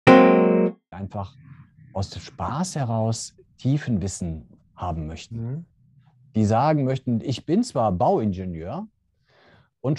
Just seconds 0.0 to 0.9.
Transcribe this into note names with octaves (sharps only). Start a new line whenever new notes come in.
F#3 G#3 A#3 C4